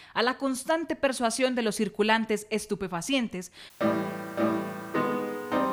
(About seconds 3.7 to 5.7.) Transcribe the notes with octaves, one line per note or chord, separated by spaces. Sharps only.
A2 E3 G3
A2 E3 G3
D#3 G#3 B3
G3 C4 D#4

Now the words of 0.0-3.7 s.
a la constante persuasión de los circulantes estupefacientes,